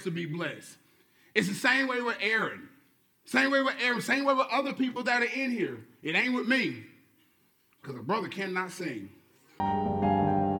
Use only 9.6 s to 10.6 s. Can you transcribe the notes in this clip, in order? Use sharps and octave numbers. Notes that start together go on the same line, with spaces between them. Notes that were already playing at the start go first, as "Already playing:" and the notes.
Already playing: G2 G5 A#5
G#3
G2
G2 F5 G#5
D#3
G5